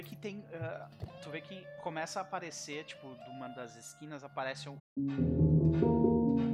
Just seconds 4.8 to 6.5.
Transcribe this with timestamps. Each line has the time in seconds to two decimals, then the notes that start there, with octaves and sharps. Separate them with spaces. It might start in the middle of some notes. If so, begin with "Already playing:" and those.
4.97 C#3
5.18 E1
5.39 D#2
5.60 E4
5.82 A#3
6.04 A#3
6.25 C#3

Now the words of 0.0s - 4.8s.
que tem. ah, tu vê que começa a aparecer, tipo, de uma das esquinas aparecem